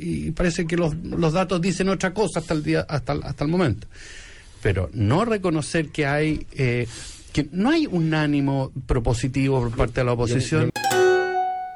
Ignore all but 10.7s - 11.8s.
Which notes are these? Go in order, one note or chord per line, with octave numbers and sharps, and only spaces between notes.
G#5
G5
D2 F#4 F#5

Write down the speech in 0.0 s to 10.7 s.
y parece que los, los datos dicen otra cosa hasta el día hasta, hasta el momento. Pero no reconocer que hay eh, que no hay un ánimo propositivo por parte de la Yo oposición.